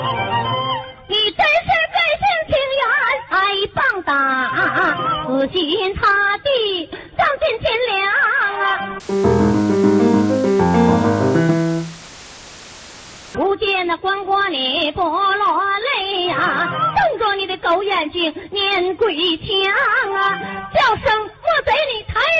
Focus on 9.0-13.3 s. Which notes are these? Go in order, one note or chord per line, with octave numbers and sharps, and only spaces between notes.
G3
E1
G#2
G#2
G3
G#2
A#3
G#2
C4
G3
F2
A#3
G#1
G#1
C3
E3
E3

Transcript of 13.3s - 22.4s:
不见那光过你不落泪呀，瞪着你的狗眼睛念鬼腔啊！叫声我贼你抬